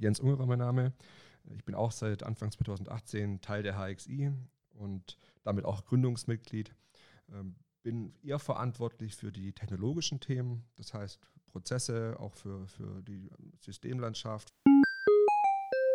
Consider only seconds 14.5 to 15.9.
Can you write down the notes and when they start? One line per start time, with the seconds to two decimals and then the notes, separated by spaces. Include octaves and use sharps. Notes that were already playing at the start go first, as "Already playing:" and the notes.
14.66 C#4
14.83 G6
15.07 G#4
15.28 G#5
15.44 G5
15.72 C5